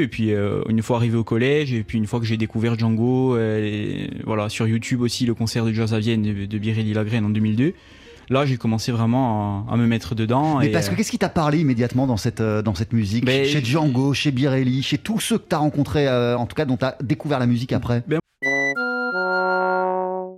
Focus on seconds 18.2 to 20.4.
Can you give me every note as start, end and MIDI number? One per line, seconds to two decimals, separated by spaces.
18.43 18.74 49
18.43 18.72 95
18.76 19.11 59
18.76 19.82 89
19.12 20.35 54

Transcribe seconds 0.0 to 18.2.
Et puis euh, une fois arrivé au collège et puis une fois que j'ai découvert Django euh, et, voilà sur YouTube aussi le concert de Jazz à Vienne de, de Birelli Lagrène en 2002 là j'ai commencé vraiment à, à me mettre dedans Mais et, parce que euh, qu'est-ce qui t'a parlé immédiatement dans cette, dans cette musique Ben, Chez Django, chez Birelli, chez tous ceux que t'as rencontrés, en tout cas dont t'as découvert la musique après Ben